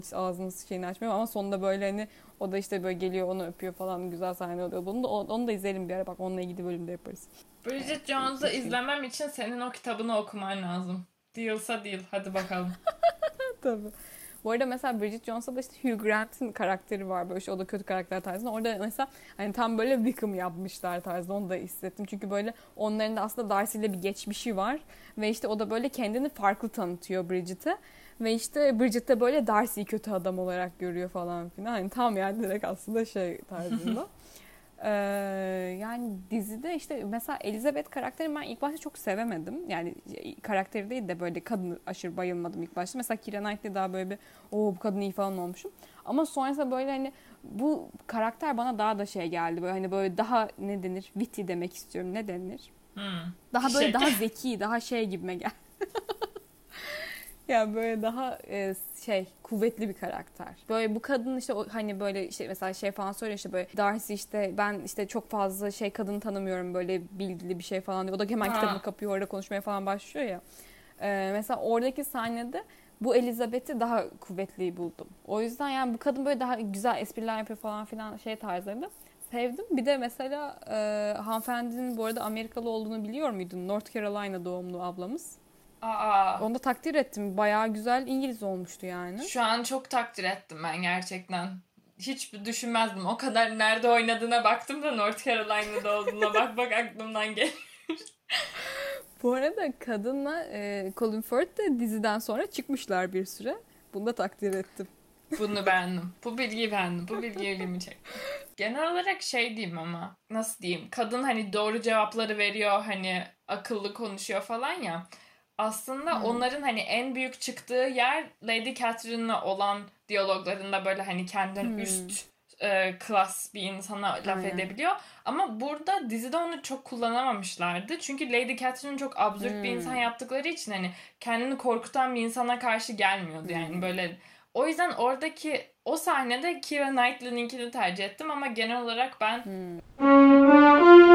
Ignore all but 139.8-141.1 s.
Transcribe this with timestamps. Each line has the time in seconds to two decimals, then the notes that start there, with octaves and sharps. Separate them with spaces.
140.01 C#4
140.48 D4
140.82 F4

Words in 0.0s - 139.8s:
hiç ağzını şeyini açmıyor ama sonunda böyle hani o da işte böyle geliyor onu öpüyor falan güzel sahne oluyor. Bunu da, onu da izleyelim bir ara bak onunla ilgili bölümde yaparız. Bridget Jones'u izlemem için senin o kitabını okuman lazım. Dealsa deal. Hadi bakalım. Tabii. Bu arada mesela Bridget Jones'ta da işte Hugh Grant'in karakteri var böyle işte o da kötü karakter tarzında. Orada mesela hani tam böyle Wickham yapmışlar tarzında onu da hissettim. Çünkü böyle onların da aslında Darcy ile bir geçmişi var. Ve işte o da böyle kendini farklı tanıtıyor Bridget'e. Ve işte Bridget de böyle Darcy'yi kötü adam olarak görüyor falan filan. Hani tam yani direkt aslında şey tarzında. Ee, yani dizide işte mesela Elizabeth karakteri ben ilk başta çok sevemedim. Yani karakteri değil de böyle kadını aşırı bayılmadım ilk başta. Mesela Keira Knightley daha böyle bir o bu kadın iyi falan olmuşum. Ama sonrasında böyle hani bu karakter bana daha da şey geldi. Böyle hani böyle daha ne denir? Witty demek istiyorum. Ne denir? Hmm. Daha böyle Şey- daha zeki, daha şey gibime gel. ya böyle daha e, şey kuvvetli bir karakter. Böyle bu kadın işte o, hani böyle işte mesela şey falan söylüyor işte böyle Darcy işte ben işte çok fazla şey kadını tanımıyorum böyle bilgili bir şey falan diyor. O da hemen Ha. kitabını kapıyor orada konuşmaya falan başlıyor ya. E, mesela oradaki sahnede bu Elizabeth'i daha kuvvetli buldum. O yüzden yani bu kadın böyle daha güzel espriler yapıyor falan filan şey tarzlarında. Sevdim. Bir de mesela e, hanımefendinin bu arada Amerikalı olduğunu biliyor muydun? North Carolina doğumlu ablamız. Aa. Onu da takdir ettim. Bayağı güzel İngiliz olmuştu yani. Şu an çok takdir ettim ben gerçekten. Hiç düşünmezdim. O kadar nerede oynadığına baktım da North Carolina'da olduğuna bak bak aklımdan gel. Bu arada kadınla e, Colin Firth de diziden sonra çıkmışlar bir süre. Bunu da takdir ettim. Bunu beğendim. Bu bilgiyi beğendim. Bu bilgi ilgimi çekti. Genel olarak şey diyeyim ama nasıl diyeyim kadın hani doğru cevapları veriyor hani akıllı konuşuyor falan ya. Aslında Hmm. onların hani en büyük çıktığı yer Lady Catherine'la olan diyaloglarında böyle hani kendinden Hmm. üst e, klas bir insana laf Aynen. edebiliyor. Ama burada dizide onu çok kullanamamışlardı. Çünkü Lady Catherine çok absürt bir Hmm. insan yaptıkları için hani kendini korkutan bir insana karşı gelmiyordu. Yani Hmm. böyle o yüzden oradaki o sahnede Keira Knightley'ninkini tercih ettim ama genel olarak ben Hmm.